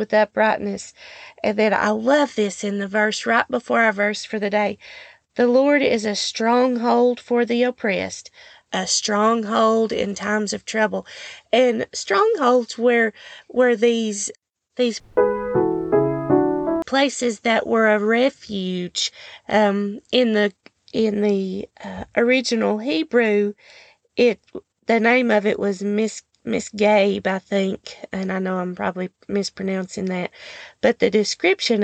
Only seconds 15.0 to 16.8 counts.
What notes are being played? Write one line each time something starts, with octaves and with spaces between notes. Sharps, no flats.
G#3 G#4 B4
E3 F#4 A4
C#3 E4 G#4
E3 D4 F#4
E4